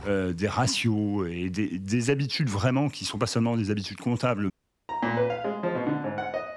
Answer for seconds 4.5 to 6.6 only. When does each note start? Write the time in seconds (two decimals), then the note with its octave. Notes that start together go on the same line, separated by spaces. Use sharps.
4.89 A#5
5.03 A#2
5.17 B4
5.30 F5
5.44 G#3
5.63 F3
5.75 B2
5.87 D3
6.04 G#2
6.18 F#5
6.34 D#5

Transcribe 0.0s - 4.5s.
Euh, des ratios et des, des habitudes vraiment qui sont pas seulement des habitudes comptables,